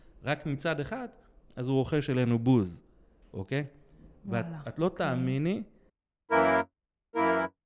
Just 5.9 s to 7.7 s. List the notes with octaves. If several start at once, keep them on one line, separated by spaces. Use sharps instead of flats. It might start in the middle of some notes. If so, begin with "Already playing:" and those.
F#2 E3 A#3 E4 A#4
F#2 E3 A#3 E4 A#4